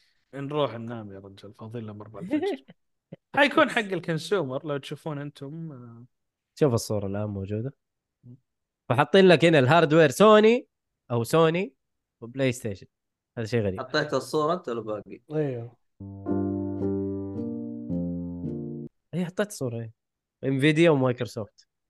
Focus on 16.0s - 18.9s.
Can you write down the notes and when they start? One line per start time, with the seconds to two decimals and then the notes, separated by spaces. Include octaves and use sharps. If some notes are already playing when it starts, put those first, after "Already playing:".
Already playing: G2
16.26 G2 G3 D4 F4
16.80 G2 G3 D4
17.35 A#2 A#3 D4
17.89 F2 F3 C4
18.43 D3 A#3 D4 F4